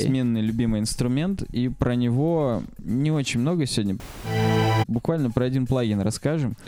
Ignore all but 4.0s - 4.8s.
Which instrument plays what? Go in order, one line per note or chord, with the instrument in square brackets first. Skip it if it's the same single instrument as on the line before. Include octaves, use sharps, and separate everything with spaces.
[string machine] A2 E3 A3 G5 B5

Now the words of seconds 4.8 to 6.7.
Буквально про один плагин расскажем.